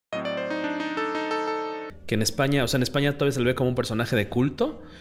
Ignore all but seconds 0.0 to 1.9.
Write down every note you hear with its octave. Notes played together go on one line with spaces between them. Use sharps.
A2 F#3 C4 D#5
D5
C5
D#4
D4
D#4
A4
D#4
A4
A4